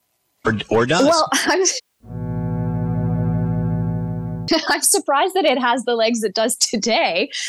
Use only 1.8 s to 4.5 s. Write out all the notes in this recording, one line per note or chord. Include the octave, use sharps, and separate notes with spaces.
A1 B2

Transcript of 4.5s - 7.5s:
I'm surprised that it has the legs it does today.